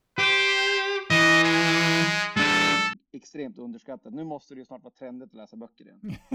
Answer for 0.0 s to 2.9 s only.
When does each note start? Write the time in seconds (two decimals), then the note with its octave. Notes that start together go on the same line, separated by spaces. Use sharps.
0.18 G4 C5
1.11 E3 D#5
1.44 G#3
2.37 G#3 D4 A4